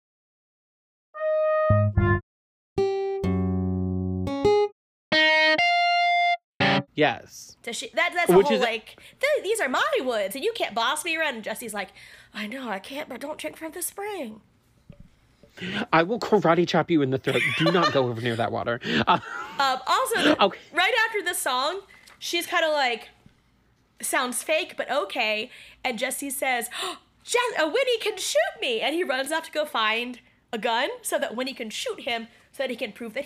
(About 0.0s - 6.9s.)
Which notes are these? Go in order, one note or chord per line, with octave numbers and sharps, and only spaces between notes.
D#5
G#2
D1 G2 G3 F4
G4
F#2
C#4
G#4
D#4
F5
C#3 G3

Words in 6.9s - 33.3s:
Yes. Does she? That, that's a Which whole is- like "Th- these are my woods, and you can't boss me around. And Jesse's like, "I know I can't, but don't drink from the spring." I will karate chop you in the throat. Do not go over near that water. Uh, Um, also, Okay. right after the song, she's kind of like, sounds fake, but okay. And Jesse says, oh, uh, Winnie can shoot me. And he runs off to go find a gun so that Winnie can shoot him so that he can prove that